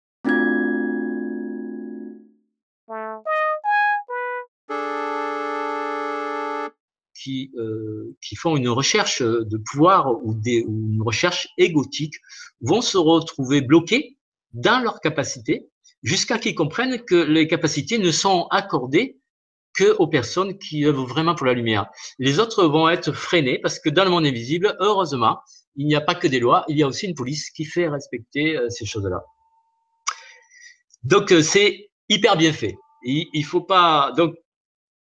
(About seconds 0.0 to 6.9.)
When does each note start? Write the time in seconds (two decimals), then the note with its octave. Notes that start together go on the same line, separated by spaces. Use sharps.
0.25 A3 C4 D4 F4 F#4 G#6
2.90 A3
3.26 D#5
3.64 G#5
4.09 B4
4.70 D4 G#4 A4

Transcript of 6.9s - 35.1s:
qui, euh, qui font une recherche de pouvoir ou, des, ou une recherche égotique vont se retrouver bloqués dans leurs capacités jusqu'à qu'ils comprennent que les capacités ne sont accordées que aux personnes qui œuvrent vraiment pour la lumière. Les autres vont être freinés parce que dans le monde invisible, heureusement, il n'y a pas que des lois, il y a aussi une police qui fait respecter euh, ces choses-là. Donc euh, c'est hyper bien fait. Il, faut pas donc